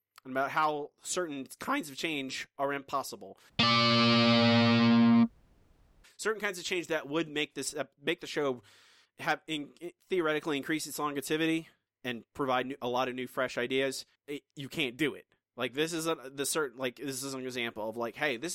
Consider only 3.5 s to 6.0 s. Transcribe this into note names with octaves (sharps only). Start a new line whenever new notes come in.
A#3 D5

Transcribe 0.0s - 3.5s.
and about how certain kinds of change are impossible.